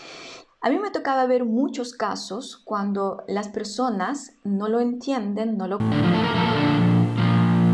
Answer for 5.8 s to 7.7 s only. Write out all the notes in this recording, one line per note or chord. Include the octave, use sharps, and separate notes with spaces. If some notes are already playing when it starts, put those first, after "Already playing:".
Already playing: A2 E3 A3
D3 D4
F3 F4
A3 A4
A#3 A#4
A#2 F3 A3 A#3 A4
D3 D4
A#2 F3 A#3